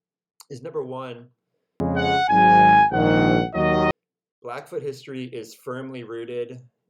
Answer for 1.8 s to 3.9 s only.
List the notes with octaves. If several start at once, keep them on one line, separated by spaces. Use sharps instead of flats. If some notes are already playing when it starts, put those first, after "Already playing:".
Already playing: F2 C#3 G#3
F#5
G#1 G#2 F#3 G#5
A#1 G#2 D#3 F#5
D#2 D#3 F#3 D#5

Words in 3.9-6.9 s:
Blackfoot history is firmly rooted